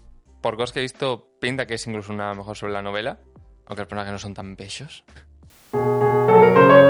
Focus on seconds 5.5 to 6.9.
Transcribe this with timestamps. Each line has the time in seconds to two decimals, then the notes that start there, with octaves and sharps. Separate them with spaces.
5.73 B2 G#4
6.01 B2 G#4
6.28 F#3 A4
6.42 A#4
6.56 C#3 C5
6.69 C#5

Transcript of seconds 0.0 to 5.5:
por cosas que he visto, pinta que es incluso una mejor sobre la novela, aunque los personajes no son tan bellos.